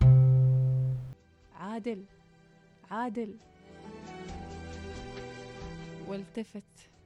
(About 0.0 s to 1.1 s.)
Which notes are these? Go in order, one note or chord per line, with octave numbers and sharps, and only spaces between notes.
C3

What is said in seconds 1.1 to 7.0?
عادل عادل. والتفت